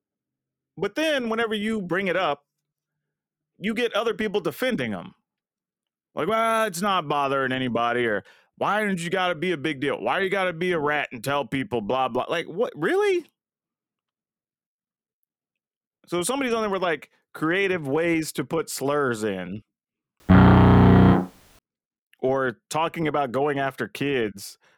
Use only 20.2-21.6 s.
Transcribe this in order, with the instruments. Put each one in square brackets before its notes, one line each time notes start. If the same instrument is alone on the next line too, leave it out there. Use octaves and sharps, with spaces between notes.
[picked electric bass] B1 F#2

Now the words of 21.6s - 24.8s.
or talking about going after kids,